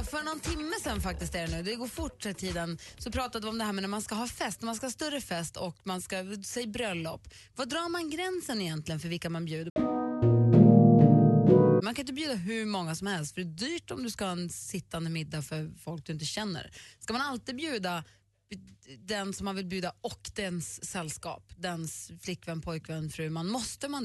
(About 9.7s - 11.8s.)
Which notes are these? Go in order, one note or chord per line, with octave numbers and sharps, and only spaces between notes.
B3 D#4 D#5
A#2
D#3 G3 G#3 A#3
D3 D#4
F#3 D#4 F#4 B4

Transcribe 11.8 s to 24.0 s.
Man kan inte bjuda hur många som helst för det är dyrt om du ska ha en sittande middag för folk du inte känner. Ska man alltid bjuda den som man vill bjuda och dens sällskap, dens flickvän, pojkvän, fru, man måste man